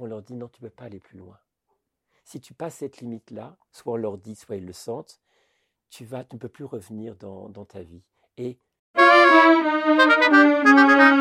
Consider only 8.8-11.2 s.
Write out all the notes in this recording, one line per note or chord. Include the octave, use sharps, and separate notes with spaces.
F4 C#5
D5
C#5
E4
D#4
C5
A#4
B4
D4 G4
C#4 G#4
G4
G#4
D#4